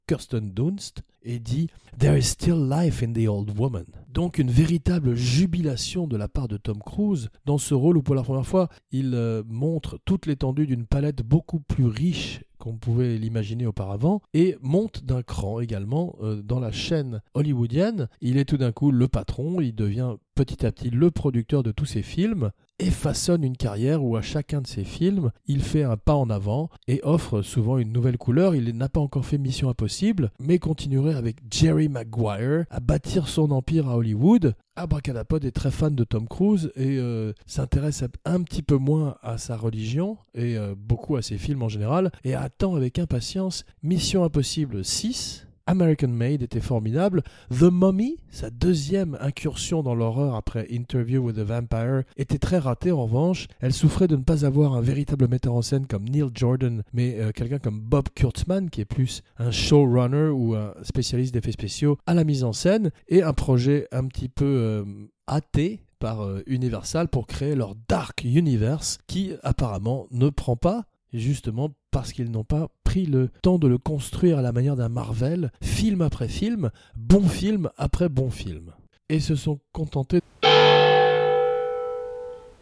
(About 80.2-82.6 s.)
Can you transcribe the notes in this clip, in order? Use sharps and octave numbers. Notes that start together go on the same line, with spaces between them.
A4 B4 G5